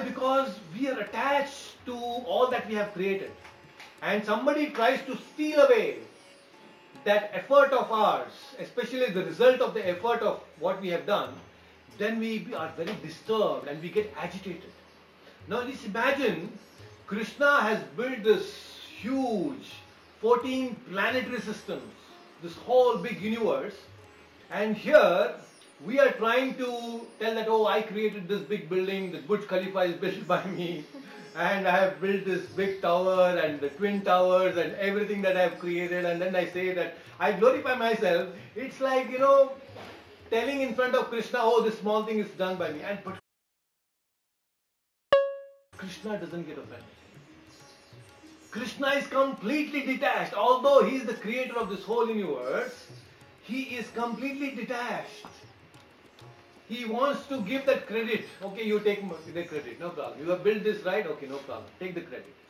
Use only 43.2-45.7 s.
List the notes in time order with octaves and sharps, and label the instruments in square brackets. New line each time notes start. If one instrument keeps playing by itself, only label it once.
[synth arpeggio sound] C#5